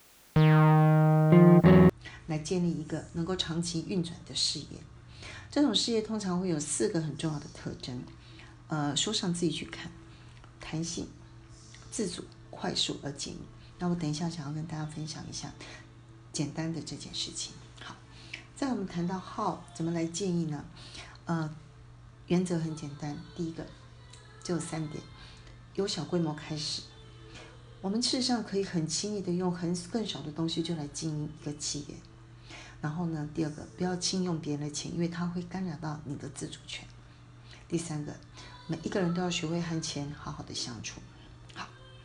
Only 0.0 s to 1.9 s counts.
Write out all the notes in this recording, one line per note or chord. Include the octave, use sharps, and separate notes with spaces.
D#3
F3
E2 F#3